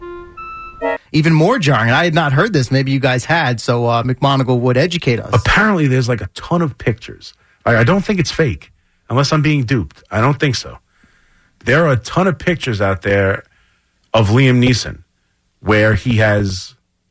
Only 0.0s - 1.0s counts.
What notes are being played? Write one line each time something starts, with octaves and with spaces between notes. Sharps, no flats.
F4
E6
C#4 A#4 D#5 E5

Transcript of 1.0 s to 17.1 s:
even more jarring. And I had not heard this. Maybe you guys had. So uh, McMonigal would educate us. Apparently, there's like a ton of pictures. I, I don't think it's fake, unless I'm being duped. I don't think so. There are a ton of pictures out there of Liam Neeson where he has